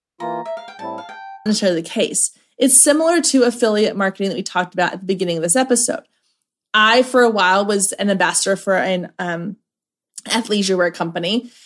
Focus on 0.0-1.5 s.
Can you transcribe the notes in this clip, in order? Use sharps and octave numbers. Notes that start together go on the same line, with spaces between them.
E3 A#3 F4 A#5
E5
F5
G5
A2 G3 C4 E4 A5
F5
G5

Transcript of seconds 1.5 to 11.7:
necessarily the case. It's similar to affiliate marketing that we talked about at the beginning of this episode. I, for a while, was an ambassador for an um, athleisure wear company,